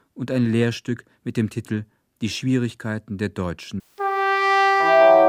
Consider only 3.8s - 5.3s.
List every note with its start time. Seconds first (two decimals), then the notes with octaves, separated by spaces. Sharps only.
4.01 G4
4.80 E3
5.00 F#3